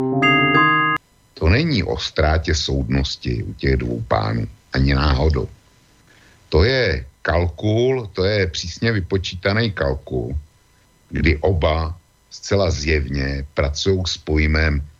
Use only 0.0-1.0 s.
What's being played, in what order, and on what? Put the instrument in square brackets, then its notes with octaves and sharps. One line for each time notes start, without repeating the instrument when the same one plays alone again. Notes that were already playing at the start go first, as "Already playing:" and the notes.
Already playing: [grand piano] C3
C#3
[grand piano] D3 [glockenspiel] D#6 G#6 C7 F7
[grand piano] D3
[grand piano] D#3 [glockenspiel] C6 D#6 G#6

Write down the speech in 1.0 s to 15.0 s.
To není o ztrátě soudnosti u těch dvou pánů, ani náhodou. To je kalkul, to je přísně vypočítaný kalkul, kdy oba zcela zjevně pracují s pojmem